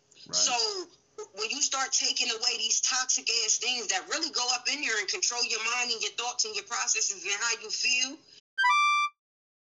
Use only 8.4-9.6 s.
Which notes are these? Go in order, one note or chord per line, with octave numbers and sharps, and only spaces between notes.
G6
B5
D6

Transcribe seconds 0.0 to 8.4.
Right. So when you start taking away these toxic ass things that really go up in there and control your mind and your thoughts and your processes and how you feel,